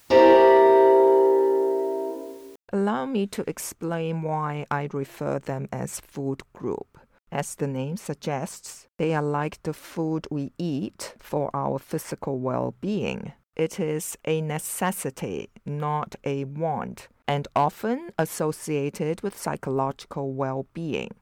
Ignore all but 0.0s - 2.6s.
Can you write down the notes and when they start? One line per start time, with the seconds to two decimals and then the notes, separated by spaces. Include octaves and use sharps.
0.10 C#4 E4 G4 A#4 C5 D5